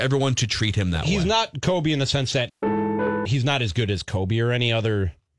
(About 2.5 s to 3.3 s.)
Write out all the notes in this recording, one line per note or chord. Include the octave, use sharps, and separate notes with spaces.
G#2 E3 G#3 A4
B4
A4